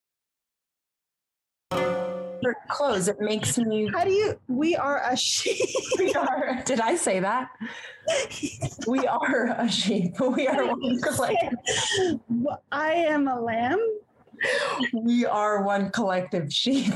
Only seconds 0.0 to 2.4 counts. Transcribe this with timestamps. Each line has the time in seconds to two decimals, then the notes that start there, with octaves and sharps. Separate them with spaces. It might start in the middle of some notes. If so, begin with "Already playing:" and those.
1.71 F#3
1.74 F3
1.77 D4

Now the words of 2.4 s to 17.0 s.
for clothes. It makes me. How do you? We are a sheep. we are. Did I say that? we are a sheep. We are one collective. I am a lamb we are one collective sheep.